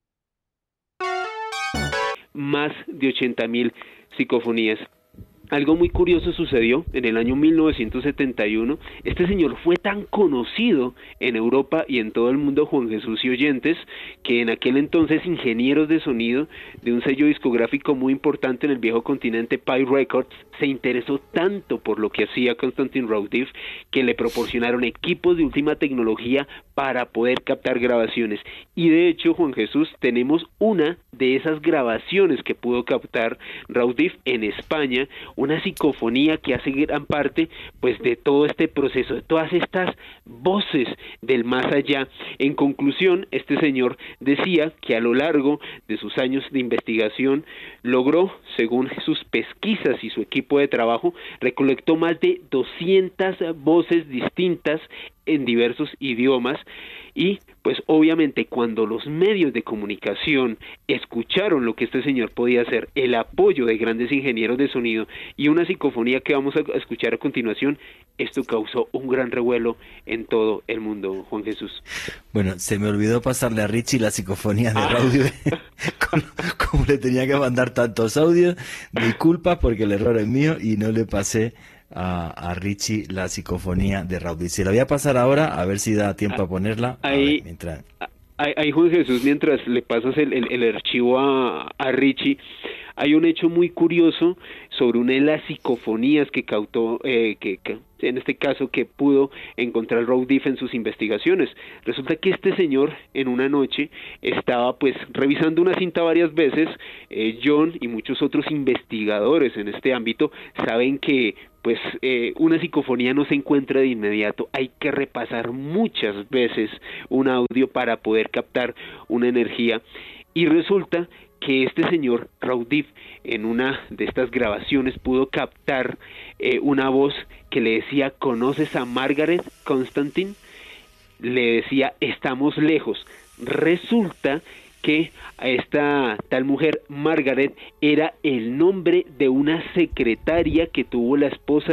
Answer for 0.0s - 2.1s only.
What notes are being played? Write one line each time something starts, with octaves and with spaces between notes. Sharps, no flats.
F#4 F5
A4
G5 C#6 D#6
D2 F#5 F#6 A6
A4 B4 C#5 G5